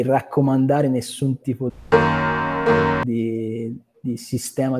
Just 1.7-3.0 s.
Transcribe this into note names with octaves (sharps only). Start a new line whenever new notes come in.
F#2 D#3 A#3
F#2 D#3 A#3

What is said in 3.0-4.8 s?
di, di sistema